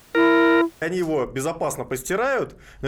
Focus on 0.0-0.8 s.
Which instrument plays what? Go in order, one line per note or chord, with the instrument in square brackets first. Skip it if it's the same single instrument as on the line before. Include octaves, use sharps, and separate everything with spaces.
[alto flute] E4 [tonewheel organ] A#4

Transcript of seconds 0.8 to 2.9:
они его безопасно постирают. Но